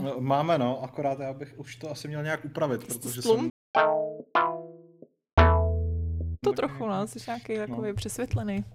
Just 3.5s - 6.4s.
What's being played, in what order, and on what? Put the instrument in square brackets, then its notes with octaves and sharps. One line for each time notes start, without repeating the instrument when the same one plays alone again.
[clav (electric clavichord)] D#3 A3 G5
E3 F4
[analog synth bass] E2 [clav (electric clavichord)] E3 A3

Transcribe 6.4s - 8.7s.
to trochu, no, jsi nějaký no. takový přesvětlený.